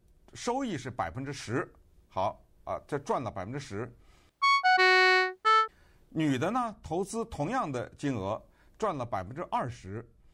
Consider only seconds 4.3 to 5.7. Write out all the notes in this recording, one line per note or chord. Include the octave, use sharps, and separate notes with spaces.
C#6
F#5
F#4
A4